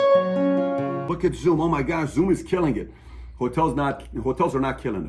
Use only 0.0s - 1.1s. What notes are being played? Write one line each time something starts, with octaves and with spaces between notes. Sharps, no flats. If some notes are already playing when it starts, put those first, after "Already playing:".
Already playing: C#5
F#3
C#4
F4
C#3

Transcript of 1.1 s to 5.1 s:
Look at Zoom. Oh my gosh, Zoom is killing it. Hotels not hotels are not killing it.